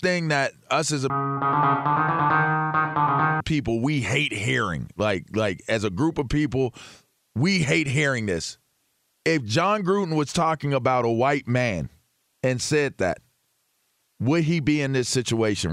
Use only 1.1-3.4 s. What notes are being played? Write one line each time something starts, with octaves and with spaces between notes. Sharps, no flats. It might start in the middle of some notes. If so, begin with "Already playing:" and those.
Already playing: C#3
C#3
D3
C#3
D3
D#3
E3
D3
D#3
D#3
D3
C#3
D#3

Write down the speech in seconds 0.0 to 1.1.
thing that us as a